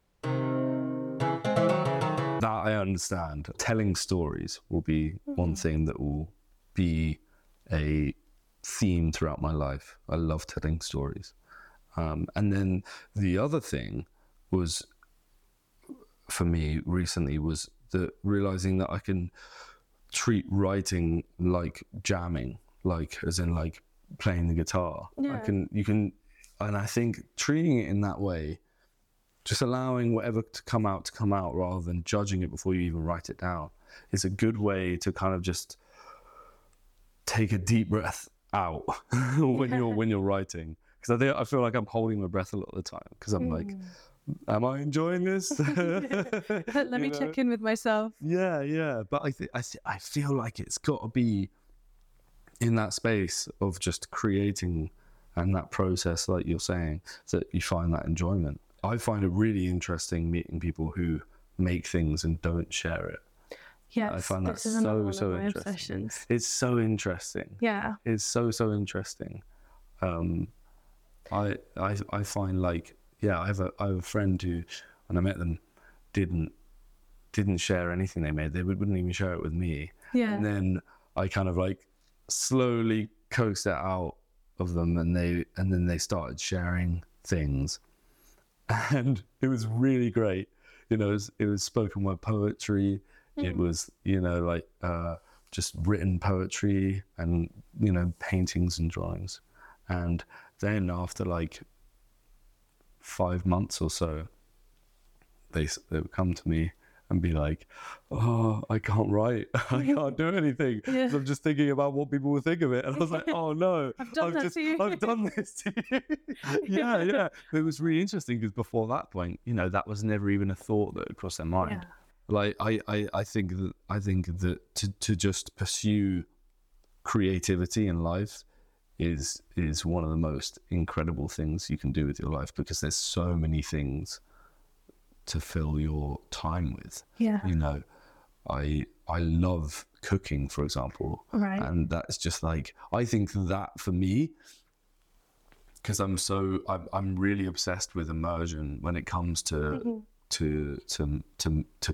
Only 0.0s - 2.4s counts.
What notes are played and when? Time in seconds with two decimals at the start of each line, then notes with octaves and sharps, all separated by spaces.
0.24 C3 D#3
1.20 C#3 E3
1.45 G#3 C4
1.56 E3 G#3
1.69 D#3 F#3
1.85 C#3 E3
2.01 D#3 F#3
2.17 C#3 E3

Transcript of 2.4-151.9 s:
that I understand. Telling stories will be one thing that will be a theme throughout my life. I love telling stories. Um, and then the other thing was for me recently was the realizing that I can treat writing like jamming, like as in like playing the guitar. Yeah. I can you can and I think treating it in that way, just allowing whatever to come out to come out rather than judging it before you even write it down is a good way to kind of just take a deep breath out when you're when you're writing because I think I feel like I'm holding my breath a lot of the time because I'm like, mm. am I enjoying this? Let me know? check in with myself. Yeah, yeah, but I think I th- I feel like it's got to be in that space of just creating and that process, like you're saying, that you find that enjoyment. I find it really interesting meeting people who make things and don't share it. Yes, find that this is another so, one so of my interesting. obsessions. It's so interesting. Yeah, It's so so interesting. Um, I I I find like yeah, I have a I have a friend who, when I met them, didn't didn't share anything they made. They would, wouldn't even share it with me. yeah, And then I kind of like slowly coaxed it out of them, and they and then they started sharing things, and it was really great. You know, it was, it was spoken word poetry. It was, you know, like uh, just written poetry and, you know, paintings and drawings. And then after like five months or so, they, they would come to me and be like, "Oh, I can't write. I can't do anything. Yeah. I'm just thinking about what people will think of it." And I was like, "Oh no, I've done that just, to you." I've done this to you." yeah, yeah. It was really interesting because before that point, you know, that was never even a thought that crossed their mind. Yeah. Like I, I, I think that I think that to to just pursue creativity in life is is one of the most incredible things you can do with your life because there's so many things to fill your time with. Yeah. You know, I I love cooking, for example, Right. and that's just like I think that for me, because I'm so I'm I'm really obsessed with immersion when it comes to mm-hmm. To to to to